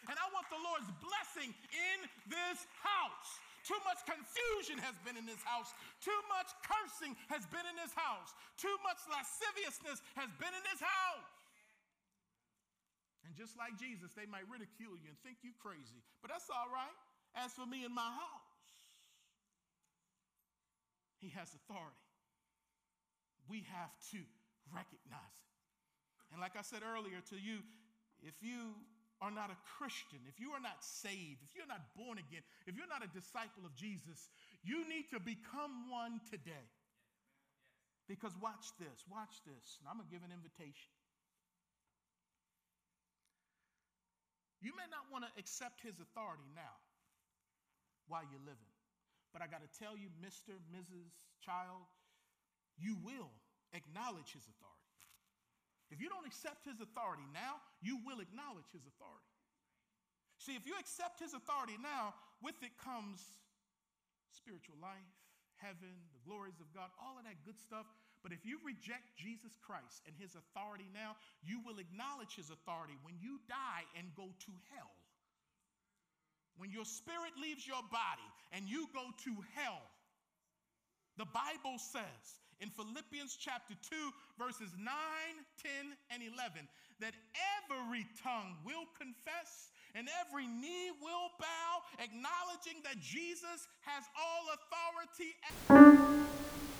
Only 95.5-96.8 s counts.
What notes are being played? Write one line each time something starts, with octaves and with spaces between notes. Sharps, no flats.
C#4
D4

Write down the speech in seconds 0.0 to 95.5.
And I want the Lord's blessing in this house. Too much confusion has been in this house. Too much cursing has been in this house. Too much lasciviousness has been in this house. And just like Jesus, they might ridicule you and think you crazy. But that's all right. As for me and my house, he has authority. We have to recognize it. And like I said earlier to you, if you are not a Christian, if you are not saved, if you're not born again, if you're not a disciple of Jesus, you need to become one today. Because watch this, watch this. And I'm going to give an invitation. You may not want to accept his authority now while you're living. But I got to tell you, Mr., Mrs., child, you will acknowledge his authority. If you don't accept his authority now, you will acknowledge his authority. See, if you accept his authority now, with it comes spiritual life, heaven, the glories of God, all of that good stuff. But if you reject Jesus Christ and his authority now, you will acknowledge his authority when you die and go to hell. when your spirit leaves your body and you go to hell, the Bible says in Philippians chapter 2, verses 9, 10, and 11, that every tongue will confess and every knee will bow, acknowledging that Jesus has all authority